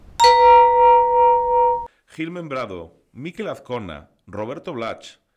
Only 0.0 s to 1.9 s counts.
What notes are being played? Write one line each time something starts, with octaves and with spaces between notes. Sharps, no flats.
B4 A#5